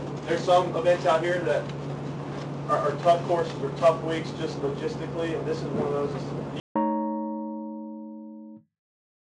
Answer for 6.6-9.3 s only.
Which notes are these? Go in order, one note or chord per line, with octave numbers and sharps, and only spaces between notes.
A3 D#4 C#5 A#5